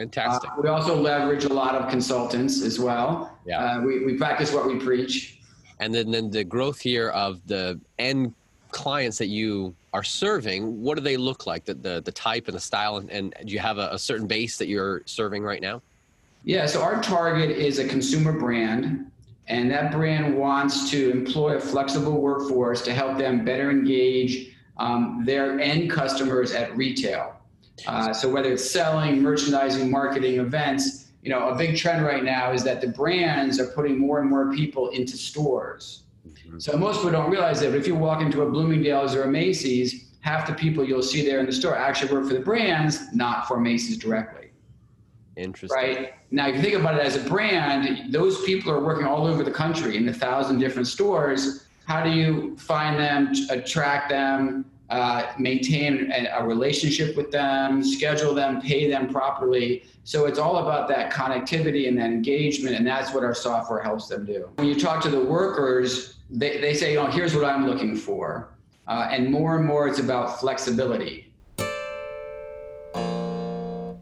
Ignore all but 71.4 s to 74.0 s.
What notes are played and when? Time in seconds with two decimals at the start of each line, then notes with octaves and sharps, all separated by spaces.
71.58 A4 C5 D5
72.94 F2 A#2